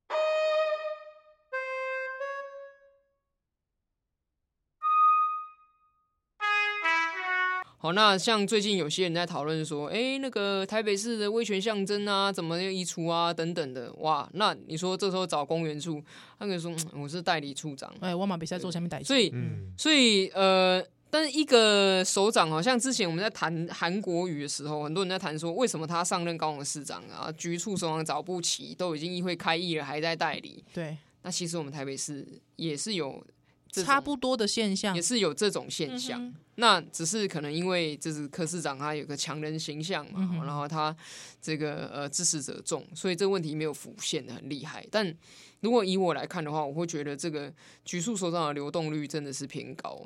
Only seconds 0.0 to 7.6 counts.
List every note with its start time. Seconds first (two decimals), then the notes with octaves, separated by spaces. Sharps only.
0.10 D#5
1.53 C5
2.20 C#5
4.82 D#6
6.41 G#4
6.83 E4
7.15 F#4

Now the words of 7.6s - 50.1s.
好，那像最近有些人在讨论说，哎、欸，那个台北市的威权象征啊，怎么要移除啊，等等的，哇，那你说这时候找公园处，他可以说我是代理处长，哎，我马比赛做下面代理，所以，嗯、所以，呃，但是一个首长，好像之前我们在谈韩国语的时候，很多人在谈说，为什么他上任高雄市长啊，局处首长找不齐，都已经议会开议了，还在代理，对，那其实我们台北市也是有。差不多的现象也是有这种现象，嗯、那只是可能因为就是柯市长他有个强人形象嘛，嗯、然后他这个呃支持者众，所以这个问题没有浮现的很厉害。但如果以我来看的话，我会觉得这个局处首长的流动率真的是偏高。